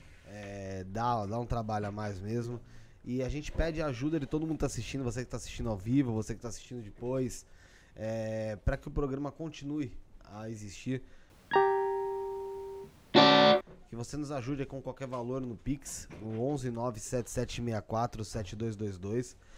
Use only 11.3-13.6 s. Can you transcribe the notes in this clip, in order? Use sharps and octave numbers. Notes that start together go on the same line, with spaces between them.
G4 A#5 G#6
C#4 F#4 D5 A5